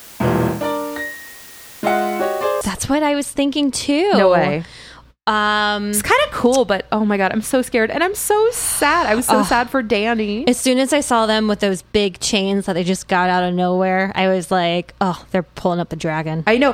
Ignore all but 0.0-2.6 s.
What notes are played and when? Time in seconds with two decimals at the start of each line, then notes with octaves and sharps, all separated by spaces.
0.20 E1 B1 A#2 E3 G3
0.61 D4 A#4 D5
0.96 A#6
1.83 G#3 F4 D#5 E5 F#5
2.19 F#4 G4 C#5 D#5
2.41 G#4 C5 D5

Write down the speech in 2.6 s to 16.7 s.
That's what I was thinking too. no way. Um It's kind of cool, but oh my god, I'm so scared and I'm so sad. I was so Ugh. sad for Dany. as soon as I saw them with those big chains that they just got out of nowhere, I was like, "Oh, they're pulling up a dragon." I know.